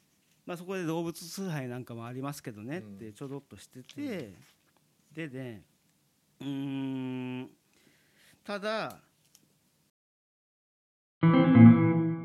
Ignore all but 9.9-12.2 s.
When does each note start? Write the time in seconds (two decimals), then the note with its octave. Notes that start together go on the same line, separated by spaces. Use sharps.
11.23 E3
11.34 C4
11.44 E3
11.55 A#2
11.66 E3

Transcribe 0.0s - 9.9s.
まあそこで動物崇拝なんかもありますけどねってちょどっとしてて、でねうーん。ただえ